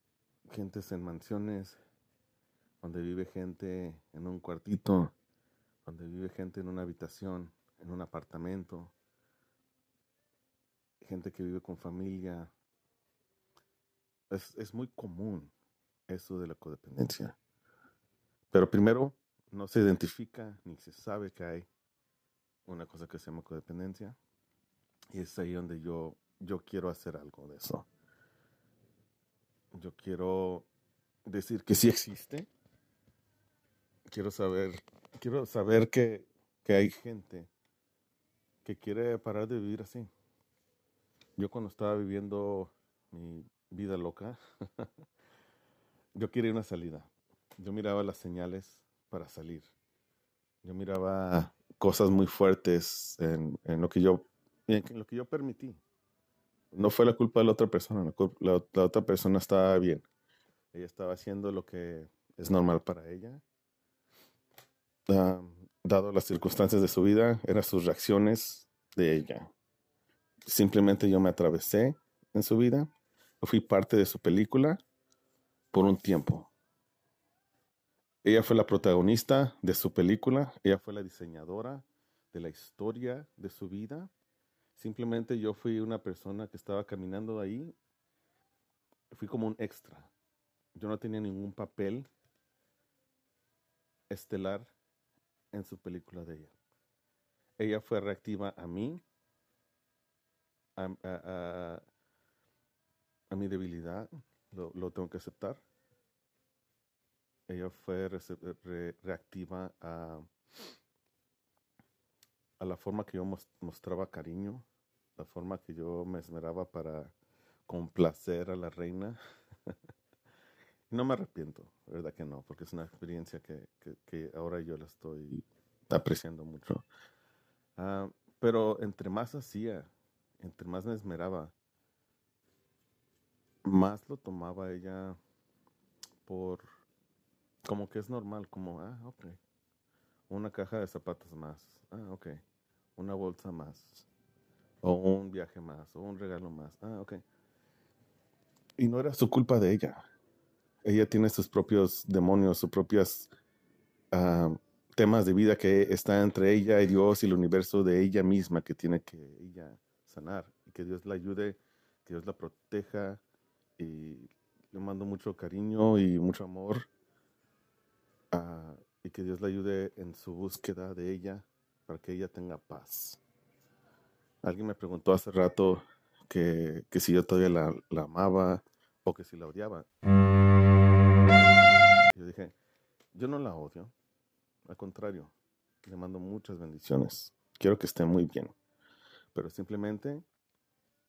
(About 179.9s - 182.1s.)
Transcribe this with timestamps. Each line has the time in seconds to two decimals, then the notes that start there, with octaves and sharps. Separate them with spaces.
180.06 G2
181.31 F5